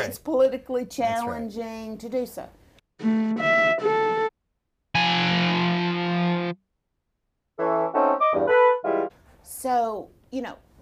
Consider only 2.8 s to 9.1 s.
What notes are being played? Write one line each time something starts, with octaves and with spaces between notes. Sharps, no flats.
A3
E5
A4
F3 G#5
E3 C#4 A4
A3 C4 C#4 D#4 F#4 A4
D#5 D6
E2 G2
A4 B4
E3 G3 G#3 E4 F4